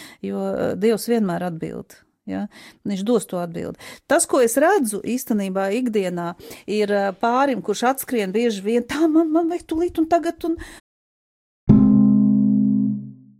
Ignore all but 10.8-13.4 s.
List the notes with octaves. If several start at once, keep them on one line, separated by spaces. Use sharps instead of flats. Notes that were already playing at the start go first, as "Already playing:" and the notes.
C3 G#3 C4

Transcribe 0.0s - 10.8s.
jo uh, dievs vienmēr atbild. Ja? Viņš dos to atbildi. Tas, ko es redzu īstenībā ikdienā, ir uh, pārim, kurš atskrien bieži vien, tā man, man vajag tulīt un tagad, un,